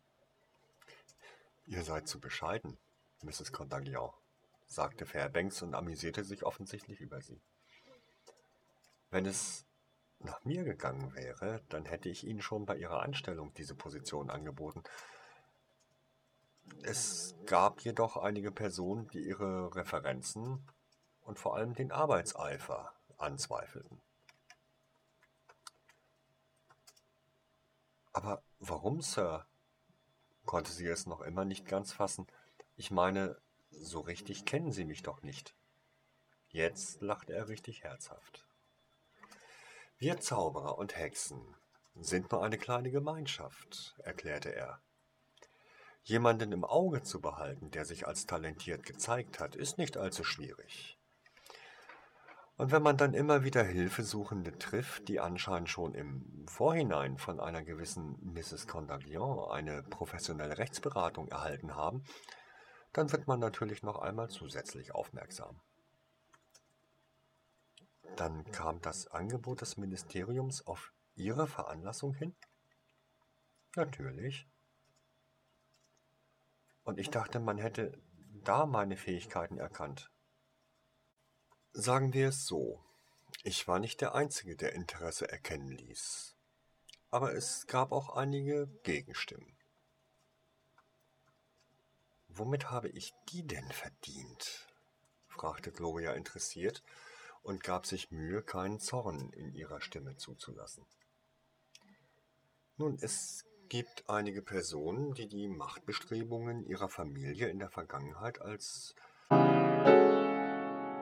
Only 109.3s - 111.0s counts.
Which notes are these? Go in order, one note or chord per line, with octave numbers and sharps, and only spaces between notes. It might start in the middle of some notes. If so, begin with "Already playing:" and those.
Already playing: C#3 E3 G3 B3 D#4
G#3 C#4 F#4 A4